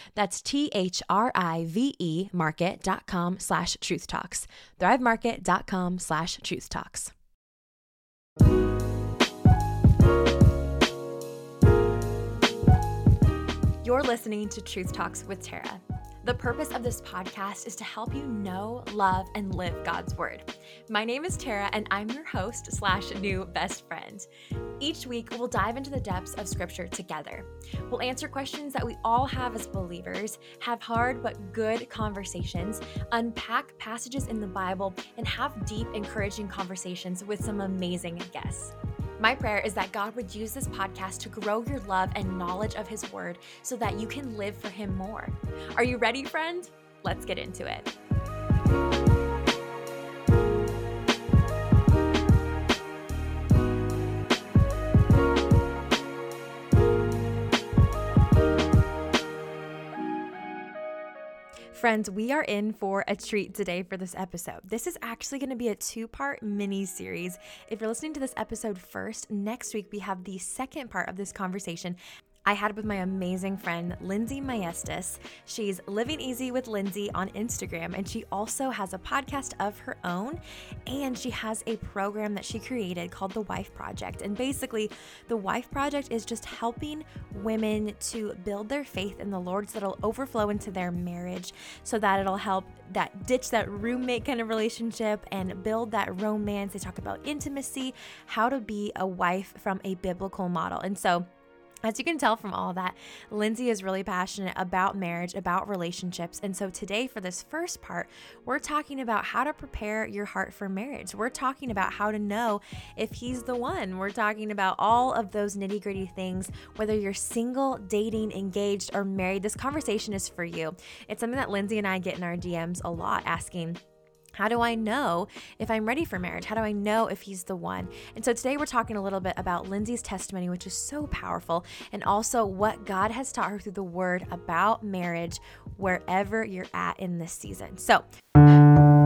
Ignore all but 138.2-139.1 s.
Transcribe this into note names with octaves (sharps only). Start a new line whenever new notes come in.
D3
D3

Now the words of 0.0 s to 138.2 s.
That's T-H-R-I-V-E market.com slash truth talks. Thrivemarket.com slash truth talks. You're listening to Truth Talks with Tara. The purpose of this podcast is to help you know, love, and live God's Word. My name is Tara, and I'm your host slash new best friend. Each week, we'll dive into the depths of Scripture together. We'll answer questions that we all have as believers, have hard but good conversations, unpack passages in the Bible, and have deep, encouraging conversations with some amazing guests. My prayer is that God would use this podcast to grow your love and knowledge of His Word so that you can live for Him more. Are you ready, friend? Let's get into it. Friends, we are in for a treat today for this episode. This is actually going to be a two part mini series. If you're listening to this episode first, next week we have the second part of this conversation I had with my amazing friend, Lindsay Maestas. She's Living Easy with Lindsay on Instagram, and she also has a podcast of her own. And she has a program that she created called The Wife Project. And basically, The Wife Project is just helping women to build their faith in the Lord so that'll overflow into their marriage, so that it'll help that ditch that roommate kind of relationship and build that romance. They talk about intimacy, how to be a wife from a biblical model. And so, as you can tell from all that, Lindsay is really passionate about marriage, about relationships. And so today, for this first part, we're talking about how to prepare your heart for marriage. We're talking about how to know if he's the one. We're talking about all of those nitty gritty things, whether you're single, dating, engaged, or married. This conversation is for you. It's something that Lindsay and I get in our DMs a lot asking how do I know if I'm ready for marriage? How do I know if he's the one? And so today we're talking a little bit about Lindsay's testimony, which is so powerful, and also what God has taught her through the word about marriage wherever you're at in this season. So